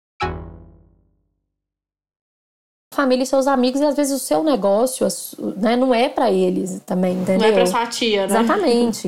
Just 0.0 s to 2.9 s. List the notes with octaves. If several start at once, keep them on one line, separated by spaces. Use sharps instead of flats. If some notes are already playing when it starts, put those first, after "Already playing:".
G1 E2 F#4 G#5 E6 D7